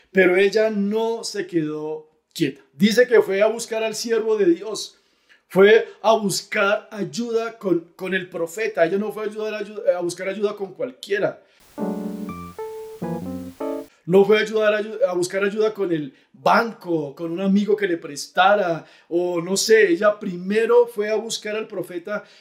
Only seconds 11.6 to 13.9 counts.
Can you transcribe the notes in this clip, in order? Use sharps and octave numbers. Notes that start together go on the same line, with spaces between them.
F#3 G#3 A3 D4
F2 D6
A4
F#2 E3 F3 A#3 B4 G#5
F#2 C4
C#4 E4 A4 D5 D#5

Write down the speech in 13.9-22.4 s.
No fue a, ayudar a, buscar ayuda con el banco, con un amigo que le prestara, o no sé, ella primero fue a buscar al profeta